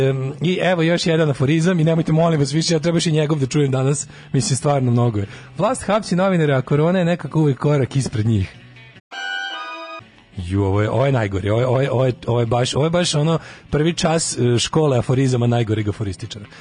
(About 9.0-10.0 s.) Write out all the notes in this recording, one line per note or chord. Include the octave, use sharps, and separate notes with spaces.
G5 F#6
E4 D#6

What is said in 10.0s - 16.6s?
Ju, ovo je, ovo je najgori, ovo je, ovo, je, ovo, je, ovo, je baš, ovo je baš ono prvi čas e, škole aforizama najgoreg aforističara.